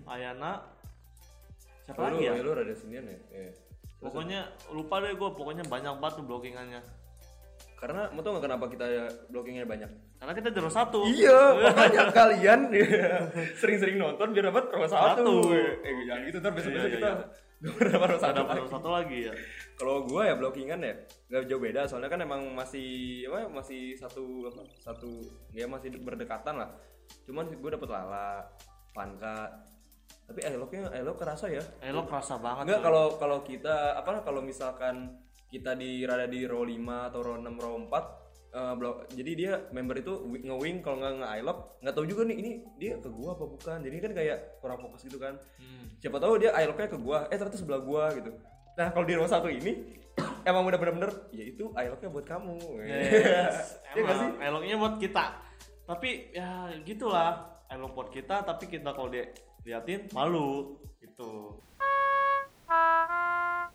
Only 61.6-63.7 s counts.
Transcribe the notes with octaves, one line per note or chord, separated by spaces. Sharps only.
C#5
E4
F4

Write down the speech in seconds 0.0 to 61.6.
Ayana siapa Oh, lu, lagi ya ya, lu rada senior ya? Iya. pokoknya lupa deh gue pokoknya banyak banget tuh blockingannya Karena mau tau gak kenapa kita blockingnya banyak? karena kita jero satu Iya, makanya kalian sering-sering nonton biar dapat row satu. Satu. Eh, jangan gitu ntar besok Iya, iya, kita gak row satu. ada baru satu lagi ya Kalau gua ya blockingan ya nggak jauh beda soalnya kan emang masih apa masih satu apa satu ya masih berdekatan lah. Cuman gue dapet Lala, Panka. Tapi eloknya elok kerasa ya. lo kerasa banget Enggak kalau kalau kita apa kalau misalkan kita di rada di row 5 atau row 6 row 4 eh, jadi dia member itu wi- nge-wing kalau nggak nge lock nggak tahu juga nih ini dia ke gua apa bukan? Jadi kan kayak kurang fokus gitu kan. Hmm. siapa tahu dia eye locknya ke gua eh ternyata sebelah gua gitu. Nah kalau di row satu ini emang udah bener-bener ya itu eye locknya buat kamu. Yes, Iya nggak sih? Emang eloknya buat kita. Tapi ya gitulah elok buat kita tapi kita kalau dia liatin malu gitu.